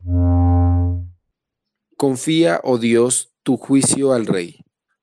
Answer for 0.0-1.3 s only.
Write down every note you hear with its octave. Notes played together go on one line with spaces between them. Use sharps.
F2